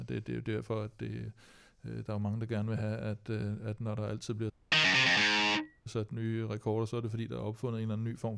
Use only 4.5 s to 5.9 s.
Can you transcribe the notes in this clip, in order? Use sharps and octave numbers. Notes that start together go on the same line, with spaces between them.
D#3
F#2
C3
F2
G#2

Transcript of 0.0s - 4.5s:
Det, det er jo derfor, at det, der er jo mange, der gerne vil have, at, øh, at når der altid bliver